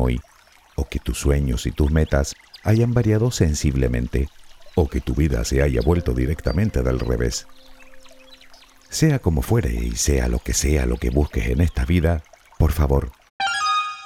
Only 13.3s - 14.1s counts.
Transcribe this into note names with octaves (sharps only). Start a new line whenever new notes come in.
G5
F6
G#6
D#6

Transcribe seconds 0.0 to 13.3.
hoy, o que tus sueños y tus metas hayan variado sensiblemente, o que tu vida se haya vuelto directamente del revés. Sea como fuere y sea lo que sea lo que busques en esta vida, por favor,